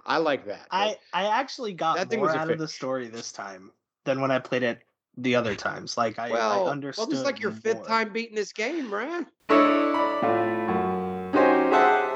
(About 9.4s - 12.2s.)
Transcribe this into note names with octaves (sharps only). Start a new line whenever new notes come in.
D4 E4 A4 C#5 D#5 E5
D5 B5
A2 A3 F4
F#2
C#4 D#4 F#4 G4 C5 G#5
G4 G#4 C5 E5 F#5 A5